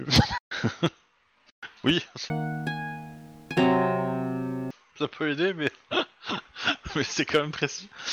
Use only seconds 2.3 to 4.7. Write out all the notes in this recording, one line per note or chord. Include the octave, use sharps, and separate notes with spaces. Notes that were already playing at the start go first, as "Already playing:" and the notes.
Already playing: D#3 A#3 F#5
G#5
G#5
C3 F#3 C4 A#5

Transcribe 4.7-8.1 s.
ça peut aider, mais mais c'est quand même précis.